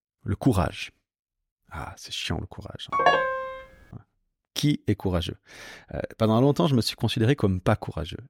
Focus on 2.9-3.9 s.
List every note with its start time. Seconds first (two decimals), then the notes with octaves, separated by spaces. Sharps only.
2.92 C#6
2.99 C5
3.06 C#5
3.13 C5